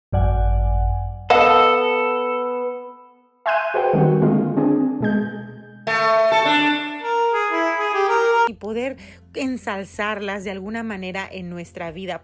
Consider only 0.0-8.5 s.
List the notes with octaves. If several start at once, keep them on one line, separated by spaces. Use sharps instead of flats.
G#1 F#2 D5 F#5 G#5
B3 A4 D#5 F5 F#5
E5 G#5 C6 F#6 G6 D#7
F#4 G#4 B4 C5 F#5 G5
D#3 G3 C4 F#4
D3 G#3 A#3 F4
C4 D4 G#4
B2 G#3 G6
A3
A4
D4
A#4
G#4
E4
G#4
G4
A#4
A#4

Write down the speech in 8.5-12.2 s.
y poder ensalzarlas de alguna manera en nuestra vida.